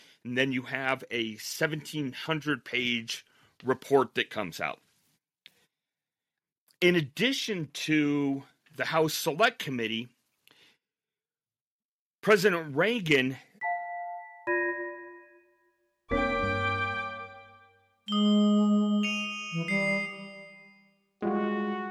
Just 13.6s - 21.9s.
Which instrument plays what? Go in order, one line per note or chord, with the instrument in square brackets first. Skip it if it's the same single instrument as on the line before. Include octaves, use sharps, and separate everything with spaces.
[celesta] F5 A5 B6
F4 D5 B5 G#6 A#6 D#7
[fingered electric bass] E1 C4 D4 [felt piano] A#3 C#5 B6 [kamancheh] G5 D6
[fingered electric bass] G2
[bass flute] G#3 [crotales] D#6 G7
[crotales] C#7 D#7 F7
[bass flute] E3
[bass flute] G3 [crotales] C7 C#7
[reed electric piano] G3 G#3 [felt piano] F4 [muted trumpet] F#4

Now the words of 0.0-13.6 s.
And then you have a 1,700 page report that comes out. In addition to the House Select Committee, President Reagan